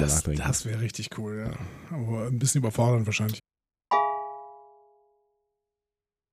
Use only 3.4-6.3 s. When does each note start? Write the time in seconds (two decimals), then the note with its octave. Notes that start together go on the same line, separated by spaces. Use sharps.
3.91 G#4 E5 F5 G#5 B5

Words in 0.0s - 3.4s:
Das, nachdenken. das wäre richtig cool, ja. Aber ein bisschen überfordernd wahrscheinlich